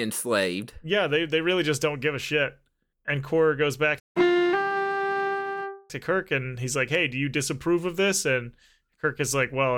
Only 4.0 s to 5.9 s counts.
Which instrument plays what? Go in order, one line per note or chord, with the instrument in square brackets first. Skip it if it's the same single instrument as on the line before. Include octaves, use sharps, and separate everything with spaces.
[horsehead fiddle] F4
G4